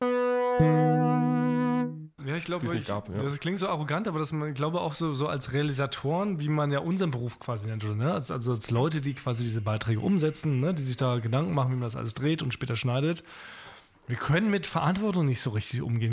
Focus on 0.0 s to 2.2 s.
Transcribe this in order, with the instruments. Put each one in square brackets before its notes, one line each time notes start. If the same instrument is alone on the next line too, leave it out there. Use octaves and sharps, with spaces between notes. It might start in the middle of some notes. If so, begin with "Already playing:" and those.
[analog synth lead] B3
[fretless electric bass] D#3